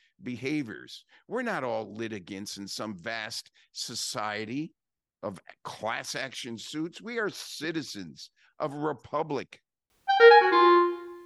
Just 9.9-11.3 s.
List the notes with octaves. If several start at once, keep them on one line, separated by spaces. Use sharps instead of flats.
G5
A#4
G#5
F#4
F4